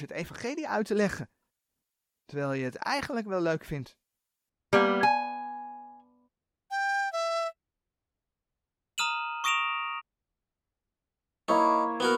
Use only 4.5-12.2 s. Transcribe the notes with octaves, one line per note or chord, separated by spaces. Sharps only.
G3 A#3 B3
G#5
G5
E5
A#5 D#6 F6 D#7 E7 F#7
C#6 D#6 A#6 D7 E7 F7
A#3 D#4 E4 C#5
B3 F#4 A#4